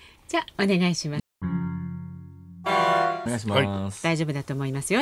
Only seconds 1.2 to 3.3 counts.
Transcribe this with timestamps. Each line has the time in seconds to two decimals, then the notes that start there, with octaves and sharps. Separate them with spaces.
1.42 F#2 C#3 F3
2.66 E3 G3 F4 F#4 F5